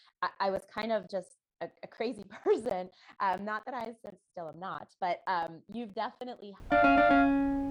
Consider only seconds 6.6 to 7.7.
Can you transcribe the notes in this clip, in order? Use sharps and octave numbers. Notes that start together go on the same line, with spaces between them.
D4 F5
C#4
D4
C#4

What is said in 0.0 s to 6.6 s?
I, I was kind of just a, a crazy person. Um, not that I still am not, but um, you've definitely